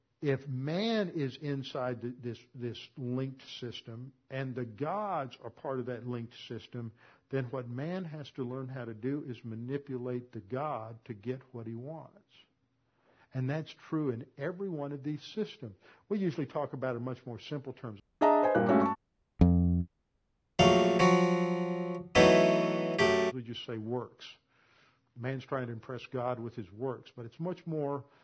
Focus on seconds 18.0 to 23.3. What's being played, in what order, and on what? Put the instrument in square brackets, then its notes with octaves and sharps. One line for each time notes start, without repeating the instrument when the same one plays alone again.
[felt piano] D4 G#4 D#5 E5 A5 A#5
B4 C5 D#5 G#5
G2 A#2 G3 A#3 F#6
G2 G#3 A3 C#4 F#4
A5 C#6
[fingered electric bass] F2
[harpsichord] A#1 F#3 A3 F5
F3 F#3 F#4
E3 F#3 A3 B3 D#4 E4
F#2 A3 G4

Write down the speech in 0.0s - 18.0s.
if man is inside the, this, this linked system and the gods are part of that linked system, then what man has to learn how to do is manipulate the God to get what he wants. And that's true in every one of these systems. We usually talk about it in much more simple terms.